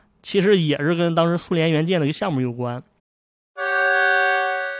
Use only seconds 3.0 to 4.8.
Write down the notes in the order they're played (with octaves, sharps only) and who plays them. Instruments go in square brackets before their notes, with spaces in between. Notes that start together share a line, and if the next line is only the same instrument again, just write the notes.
[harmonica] G4 C#5 F#5